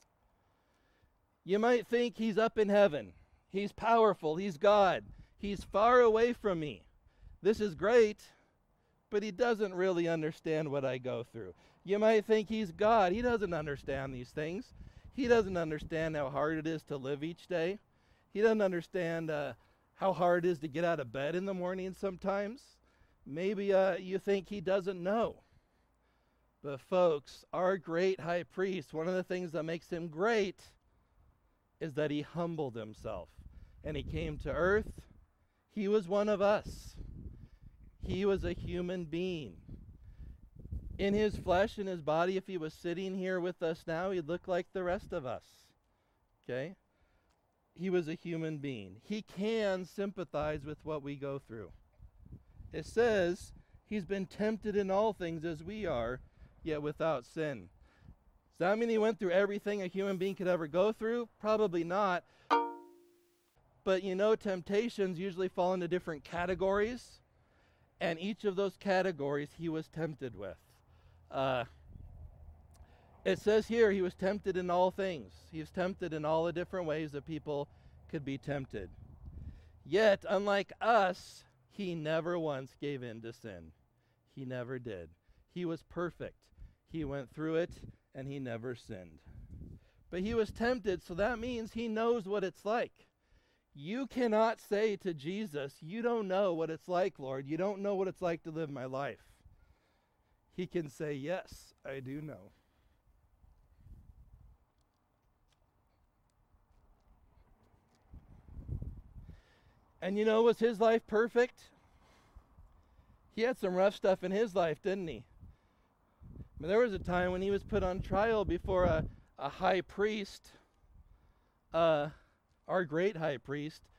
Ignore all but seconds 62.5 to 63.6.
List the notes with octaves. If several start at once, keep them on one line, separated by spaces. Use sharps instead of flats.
D4 F4 A#4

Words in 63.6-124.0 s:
But you know, temptations usually fall into different categories and each of those categories he was tempted with. Uh, it says here he was tempted in all things. He was tempted in all the different ways that people could be tempted. Yet, unlike us, he never once gave in to sin. He never did. He was perfect. He went through it and he never sinned. But he was tempted, so that means he knows what it's like. You cannot say to Jesus, You don't know what it's like, Lord. You don't know what it's like to live my life. He can say, Yes, I do know. And you know, was his life perfect? He had some rough stuff in his life, didn't he? But there was a time when he was put on trial before a, a high priest. Uh, our great high priest